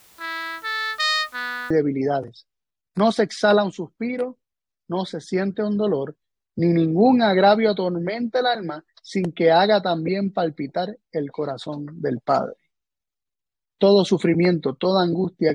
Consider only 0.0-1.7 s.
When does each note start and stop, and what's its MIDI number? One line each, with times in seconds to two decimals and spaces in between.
0.20 0.57 64
0.63 0.92 69
0.99 1.23 75
1.34 1.68 59